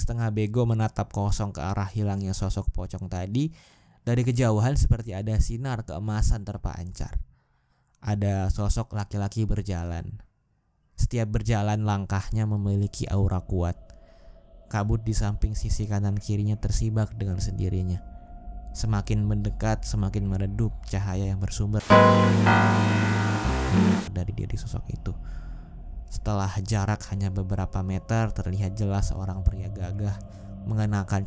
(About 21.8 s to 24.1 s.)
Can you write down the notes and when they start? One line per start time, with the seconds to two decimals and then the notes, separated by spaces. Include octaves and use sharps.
21.90 G#2 F#3 G#3 A#3 C4 B4
22.46 A1
23.45 C2 C3
23.71 G2 F#3 A3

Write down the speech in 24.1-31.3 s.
dari diri sosok itu. Setelah jarak hanya beberapa meter, terlihat jelas seorang pria gagah mengenakan